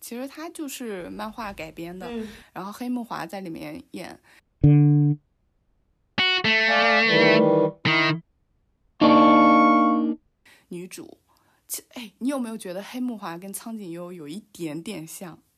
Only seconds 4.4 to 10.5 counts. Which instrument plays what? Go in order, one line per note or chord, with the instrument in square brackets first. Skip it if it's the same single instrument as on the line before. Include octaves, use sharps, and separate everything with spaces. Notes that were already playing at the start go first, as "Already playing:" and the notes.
[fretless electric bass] D3
[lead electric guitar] F#4
A3
[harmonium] D5 F5 G#5
D#3 E3 G3
[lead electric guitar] D#3 [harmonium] E4
[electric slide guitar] A#3 D4 D#4 [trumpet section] F5 C#6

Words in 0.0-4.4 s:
其实它就是漫画改编的，嗯、然后黑木华在里面演